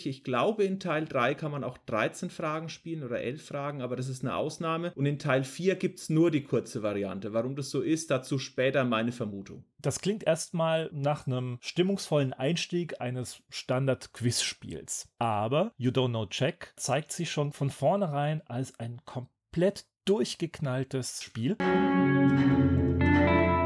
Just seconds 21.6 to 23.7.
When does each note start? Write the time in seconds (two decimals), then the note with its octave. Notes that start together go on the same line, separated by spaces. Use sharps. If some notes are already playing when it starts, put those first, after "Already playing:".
Already playing: F#3 C#4
21.74 F#3
21.99 C#3
22.25 C3
22.50 F2
22.76 F2
23.01 F3 D4
23.27 F3 E4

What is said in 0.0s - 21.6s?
Ich glaube, in Teil 3 kann man auch 13 Fragen spielen oder 11 Fragen aber das ist eine Ausnahme. Und in Teil 4 gibt es nur die kurze Variante. Warum das so ist, dazu später meine Vermutung. Das klingt erstmal nach einem stimmungsvollen Einstieg eines Standard-Quiz-Spiels. Aber You Don't Know Check zeigt sich schon von vornherein als ein komplett durchgeknalltes Spiel,